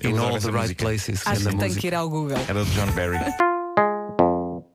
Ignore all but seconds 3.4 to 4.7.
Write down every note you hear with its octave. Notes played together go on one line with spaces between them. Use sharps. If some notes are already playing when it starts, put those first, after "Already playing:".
Already playing: F4
G#3
F2